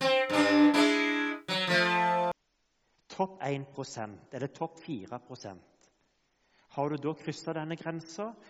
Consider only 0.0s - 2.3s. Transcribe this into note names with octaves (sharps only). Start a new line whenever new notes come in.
C4
G2 D4
G#3 D4 E4
F#3
F3 A3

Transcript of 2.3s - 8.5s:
Topp 1% eller topp 4% Har du da kryssa denne grensa,